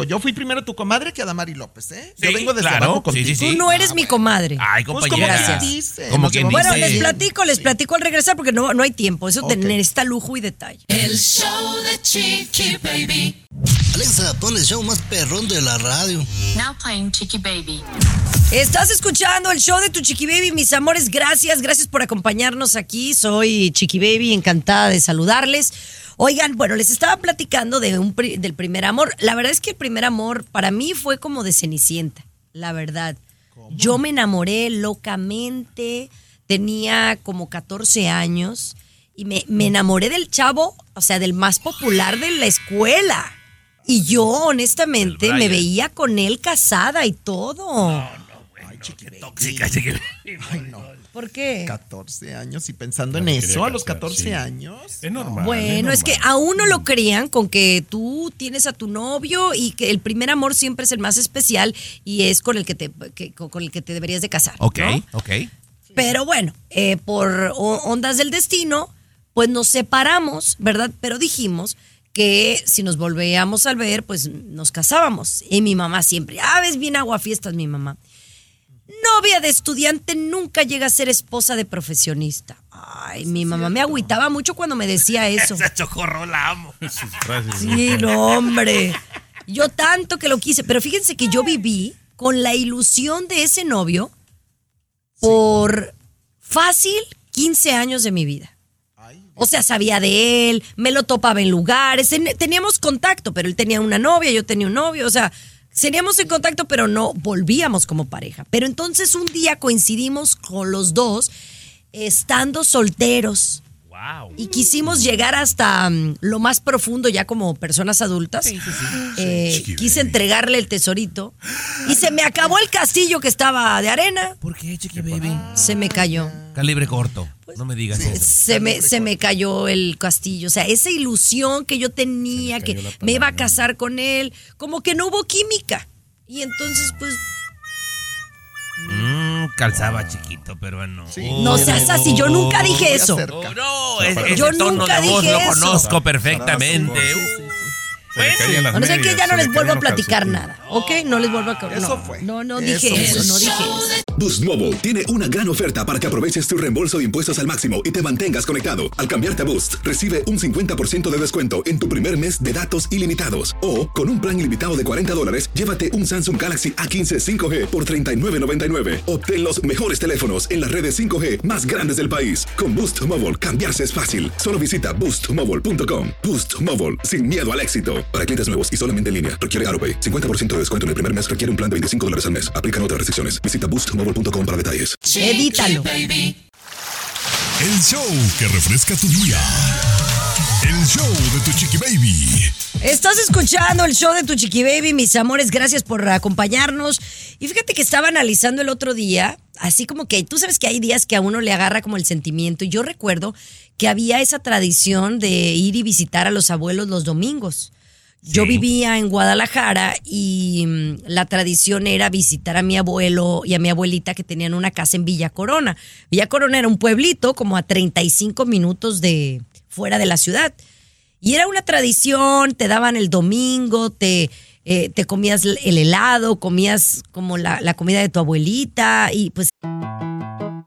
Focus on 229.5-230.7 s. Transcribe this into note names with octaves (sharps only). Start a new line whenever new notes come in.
E3
A2
E3
A2
E3 G#3